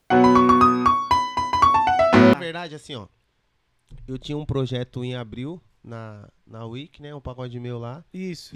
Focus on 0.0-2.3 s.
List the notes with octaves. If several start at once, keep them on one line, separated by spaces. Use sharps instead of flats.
B2 F#3 B3 F#5
B5
C#6
C#6
D#6
C#6
B5
B5
B5
C#6
A5
F#5
E5
A2 F#3 B3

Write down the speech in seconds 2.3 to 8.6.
na verdade, assim, ó. Eu tinha um projeto em abril na, na Wiki, né? Um pagode meu lá. Isso.